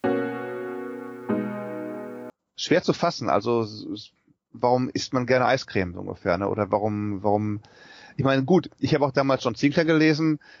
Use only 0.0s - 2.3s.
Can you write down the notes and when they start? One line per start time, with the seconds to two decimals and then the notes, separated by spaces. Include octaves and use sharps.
0.04 B2 A#3 C#4 F#4 C#5
1.29 B2 G#3 D#4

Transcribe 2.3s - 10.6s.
schwer zu fassen, also warum isst man gerne Eiscreme so ungefähr, ne? Oder warum, warum, ich meine, gut, ich habe auch damals schon Zinkler gelesen,